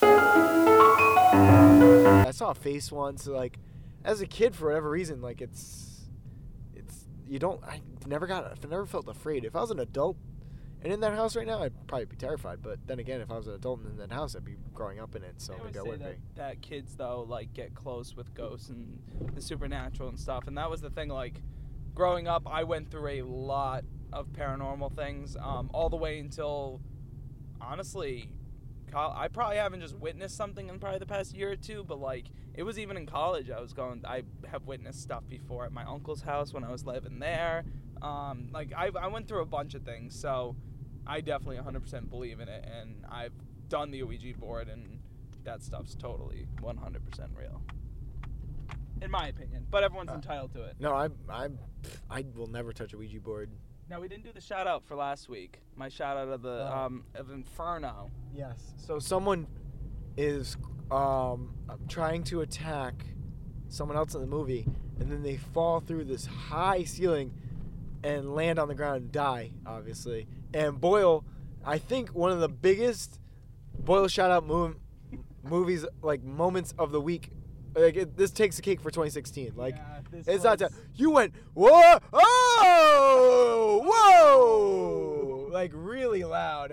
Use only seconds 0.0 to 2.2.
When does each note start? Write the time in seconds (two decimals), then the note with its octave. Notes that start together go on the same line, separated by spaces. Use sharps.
0.02 G#4
0.18 F6
0.35 E4
0.66 A4
0.80 C#6
0.98 D#7
1.16 F#5
1.32 G2
1.48 A#1
1.81 B4
2.05 G2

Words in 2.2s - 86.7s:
I saw a face once. Like as a kid, for whatever reason, like it's it's you don't. I never got. I never felt afraid. If I was an adult and in that house right now, I'd probably be terrified. But then again, if I was an adult and in that house, I'd be growing up in it. So maybe I wouldn't that, that kids though like get close with ghosts and the supernatural and stuff, and that was the thing. Like growing up, I went through a lot of paranormal things, um, all the way until honestly, I probably haven't just witnessed something in probably the past year or two, but like it was even in college. I was going. I have witnessed stuff before at my uncle's house when I was living there. Um, like I, I went through a bunch of things, so I definitely 100% believe in it, and I've done the Ouija board, and that stuff's totally 100% real, in my opinion. But everyone's Uh, entitled to it. No, I I I will never touch a Ouija board. Now we didn't do the shout out for last week. My shout out of the Oh. um, of Inferno. Yes. So someone is um, trying to attack someone else in the movie, and then they fall through this high ceiling and land on the ground and die, obviously. And Boyle, I think one of the biggest Boyle shout out mov- movies, like moments of the week. Like it, this takes the cake for 2016. Like Yeah, this it's not. was- T- you went whoa, oh, whoa, like really loud.